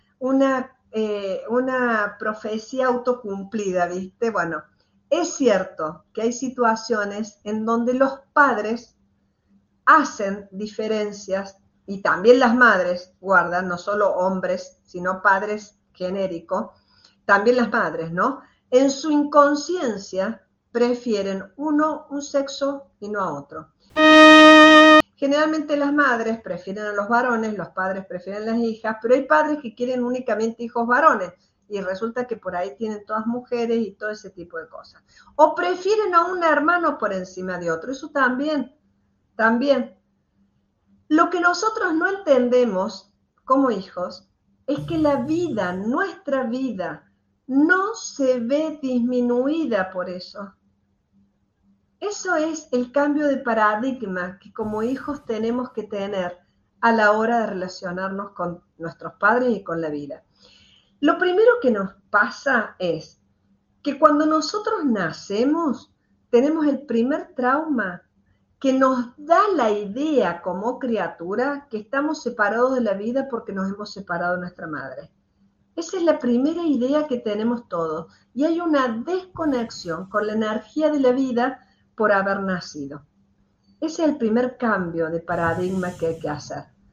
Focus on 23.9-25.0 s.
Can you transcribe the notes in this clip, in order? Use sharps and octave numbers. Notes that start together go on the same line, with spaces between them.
D#4 D#5